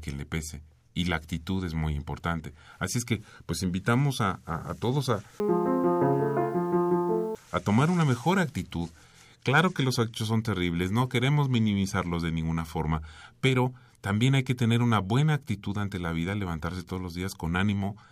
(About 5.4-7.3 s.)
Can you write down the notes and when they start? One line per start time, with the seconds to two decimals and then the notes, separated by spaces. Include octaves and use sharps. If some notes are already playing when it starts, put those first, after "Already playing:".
Already playing: G#3
5.48 F3
5.65 C4
5.84 F3
6.01 C#3
6.20 A3
6.37 F4
6.54 F3
6.72 F3
6.91 F3
7.09 A3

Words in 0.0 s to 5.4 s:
quien le pese. Y la actitud es muy importante. Así es que, pues invitamos a, a, todos a,